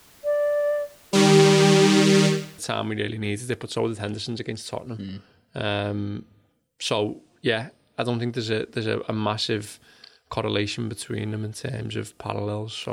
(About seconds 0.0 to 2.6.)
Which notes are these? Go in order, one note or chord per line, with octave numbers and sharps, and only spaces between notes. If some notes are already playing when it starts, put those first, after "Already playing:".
D5
D#3 G3 G4